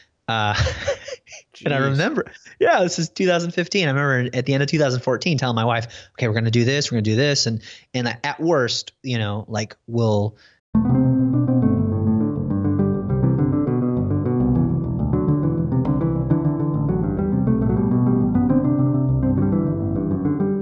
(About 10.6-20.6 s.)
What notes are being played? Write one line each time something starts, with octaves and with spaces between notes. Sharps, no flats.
E1 A3
B3
C3
C4
B2
B2
B2 D4
B2 C4
G1 A3
G1
A2
A2
D3
F#1
G2
D3
G1 G3
G1
C2 G3
C3 E3
G1 D3
D3
B2
B2
G1
D3
B2
C2
F#1 E3
F#1
E1
D2
D3 F#3
D3
E1 E3
E1
C3
C2 D3
C2 E3
C2
D3 E3
D3
D3
A1
A1 F#3
G2
E2 G3
C3
B1 A3
A2 A3
F#3
B2 G3
B2
A1 G3
A1
F#2 B3
D3 C4
C3 D4
C3
C3
C2
G2 C4
D3 F#3 G3
G1 E3
G1
A1
G2
F#2
D3
G3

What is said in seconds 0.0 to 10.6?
Uh, and I remember, yeah, this is 2015. I remember at the end of 2014 telling my wife, okay, we're going to do this, we're going to do this. And, and at worst, you know, like we'll,